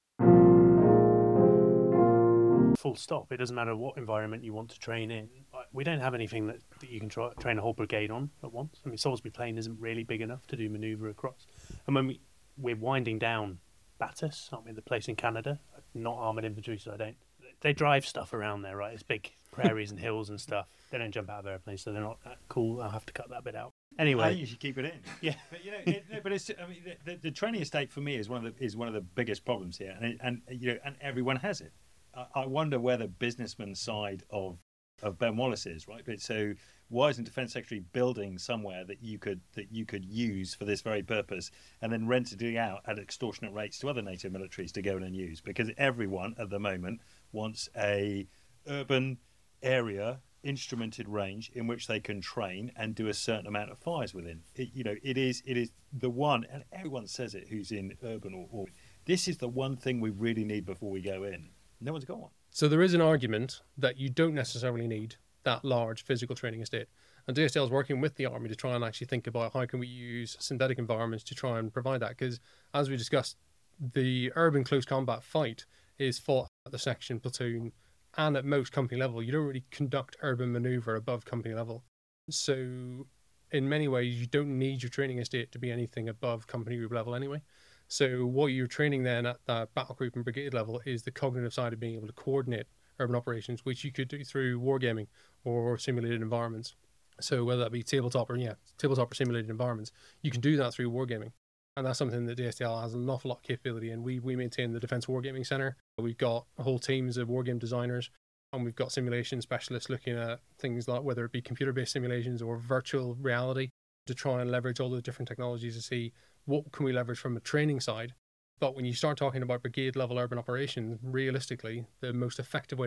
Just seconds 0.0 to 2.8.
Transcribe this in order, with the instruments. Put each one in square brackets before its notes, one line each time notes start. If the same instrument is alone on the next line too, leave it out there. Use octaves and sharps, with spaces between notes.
[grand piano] C2 A#2 F3
A#2 G#3 D#4
C3 F3 G#3 C4
A#2 A#3 F4
C2 C3 D#3 A#3